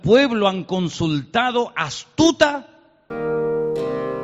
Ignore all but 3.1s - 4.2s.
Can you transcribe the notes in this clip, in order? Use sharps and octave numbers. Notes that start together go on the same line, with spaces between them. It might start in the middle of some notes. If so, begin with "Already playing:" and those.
Already playing: D#3 G3 A#3 D#4 A#4
C3 G3 C4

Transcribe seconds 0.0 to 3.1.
pueblo han consultado astuta